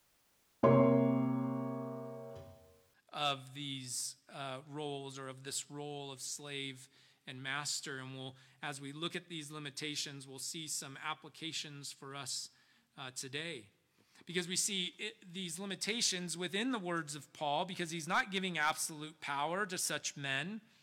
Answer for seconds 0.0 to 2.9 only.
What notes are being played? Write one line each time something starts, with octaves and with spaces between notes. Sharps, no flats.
C3 A#3 C#5 C6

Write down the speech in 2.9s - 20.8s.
of these uh, roles or of this role of slave and master. And we'll, as we look at these limitations, we'll see some applications for us uh, today. because we see it, these limitations within the words of Paul, because he's not giving absolute power to such men,